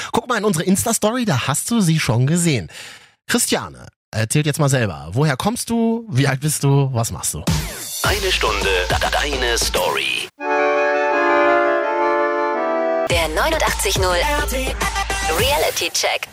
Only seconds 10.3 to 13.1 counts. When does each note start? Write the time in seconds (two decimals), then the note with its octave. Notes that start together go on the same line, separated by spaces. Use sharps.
10.40 D4 F#4 A4 G#5
10.50 G#5
10.58 G5
10.76 G#5
10.94 A5
11.11 D4 F4 G#4 G#5
11.29 G5
11.47 F5
11.65 E5
11.82 D4 F4 A4 D#5
12.01 D5
12.18 D5
12.37 D5
12.54 B3 E4 G4 E5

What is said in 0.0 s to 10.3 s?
Guck mal in unsere Insta-Story, da hast du sie schon gesehen. Christiane, erzählt jetzt mal selber. Woher kommst du? Wie alt bist du? Was machst du? Eine Stunde da- da- deine Story.